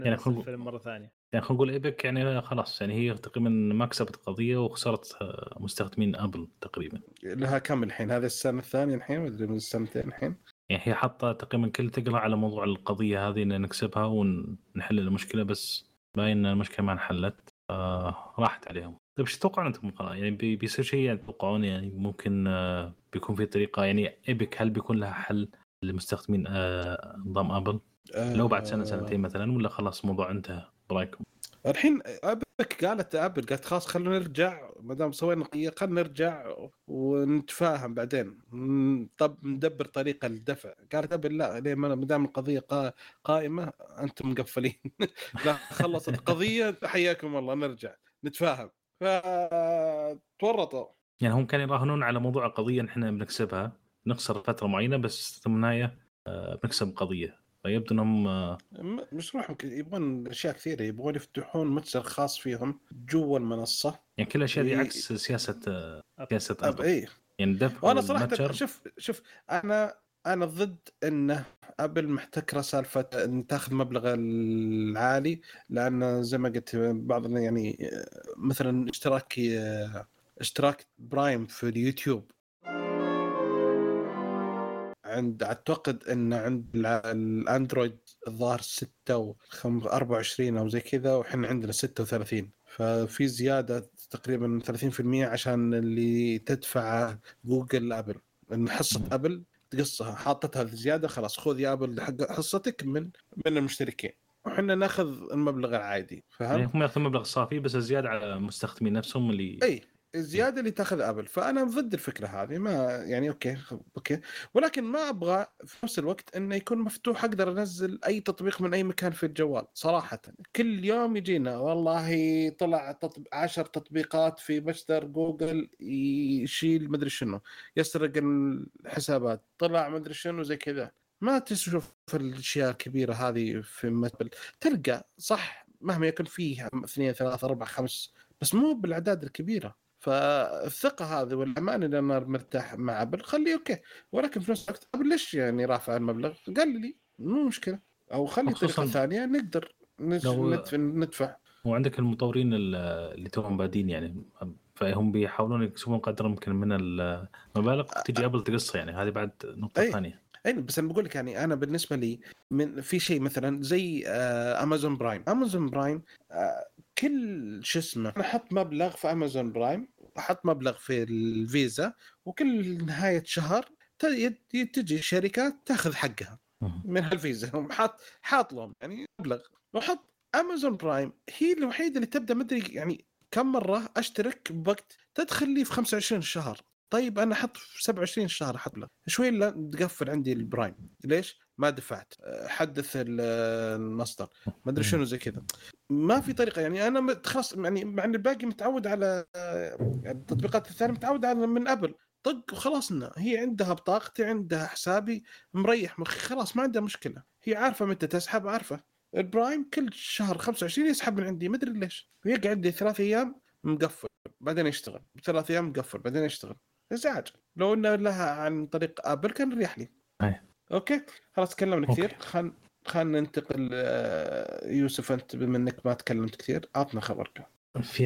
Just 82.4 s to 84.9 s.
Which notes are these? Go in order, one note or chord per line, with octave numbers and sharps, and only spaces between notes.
F3 G#3 B3 D4 F4 F5
C#5
D#3 G#3 C4 E4 C5
G3 B3 D4 F4 B4
A#4